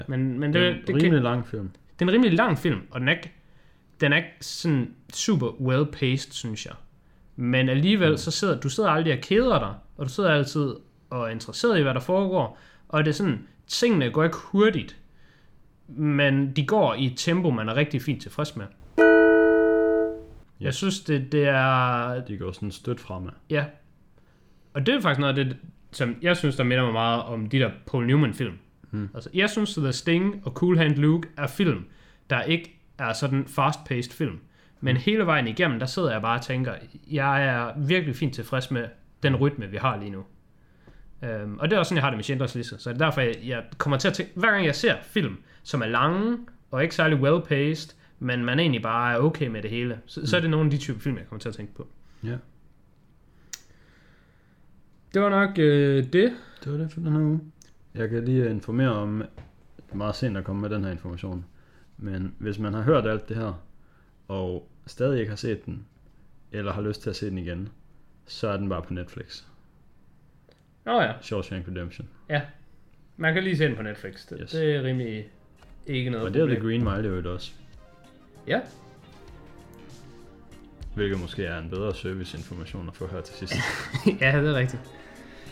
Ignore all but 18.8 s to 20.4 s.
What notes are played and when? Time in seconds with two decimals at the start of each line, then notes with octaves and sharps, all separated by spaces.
18.98 E4 A4 E5 F#6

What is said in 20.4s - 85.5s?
Ja. Jeg synes, det, det er... De går sådan stødt fremad. Ja. Og det er faktisk noget af det, som jeg synes, der minder mig meget om de der Paul Newman-film. Hmm. Altså, jeg synes, at The Sting og Cool Hand Luke er film, der ikke er sådan fast-paced film. Men hele vejen igennem, der sidder jeg bare og tænker, jeg er virkelig fint tilfreds med den rytme, vi har lige nu. Um, og det er også sådan, jeg har det med Schindlers Liste. Så det er derfor, jeg, jeg kommer til at tænke, hver gang jeg ser film, som er lange og ikke særlig well-paced, men man egentlig bare er okay med det hele, så, mm. så er det nogle af de typer film, jeg kommer til at tænke på. Ja. Det var nok øh, det. Det var det for den her uge. Jeg kan lige informere om, det er meget sent at komme med den her information, men hvis man har hørt alt det her, og stadig ikke har set den, eller har lyst til at se den igen, så er den bare på Netflix. Nå ja, Shawshank Redemption. man kan lige se den på Netflix. Det, Yes. det er rimelig ikke noget Og det er The. Green Mile jo også, Ja, hvilket måske er en bedre serviceinformation at få her til sidst. ja, det er rigtigt.